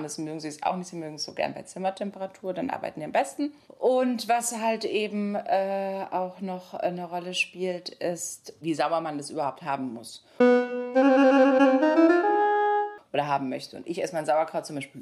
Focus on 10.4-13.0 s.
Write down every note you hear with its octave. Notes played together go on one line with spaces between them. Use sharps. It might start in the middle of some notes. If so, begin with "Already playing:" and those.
Already playing: B3
C4
C#4
C4
C#4
C4
C#4
C4
C#4
C4
C#4
C4
D#4
E4
F4
G#4